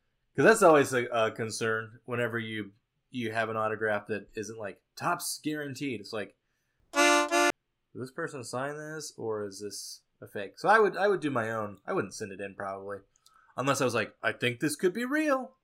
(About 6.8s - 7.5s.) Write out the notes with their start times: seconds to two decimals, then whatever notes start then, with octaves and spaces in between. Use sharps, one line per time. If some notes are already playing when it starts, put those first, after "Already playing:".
6.96 D4 F4
7.32 D4 F4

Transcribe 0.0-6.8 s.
Because that's always a, a concern whenever you you have an autograph that isn't like Topps guaranteed. It's like,